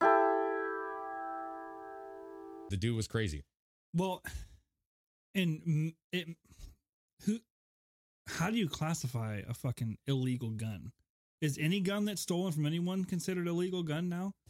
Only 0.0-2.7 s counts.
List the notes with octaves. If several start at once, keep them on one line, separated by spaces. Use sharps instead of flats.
E4 G4 A4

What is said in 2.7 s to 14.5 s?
The dude was crazy. Well, and it, who, how do you classify a fucking illegal gun? Is any gun that's stolen from anyone considered a legal gun now?